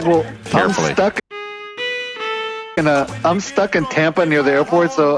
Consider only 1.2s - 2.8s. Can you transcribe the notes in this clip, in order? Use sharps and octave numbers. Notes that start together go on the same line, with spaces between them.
G#4
B4
A4